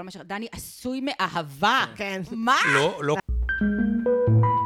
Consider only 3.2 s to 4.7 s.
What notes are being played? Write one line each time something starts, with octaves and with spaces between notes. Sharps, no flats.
A#1
G6
G#3
A#3
B4
A2
B5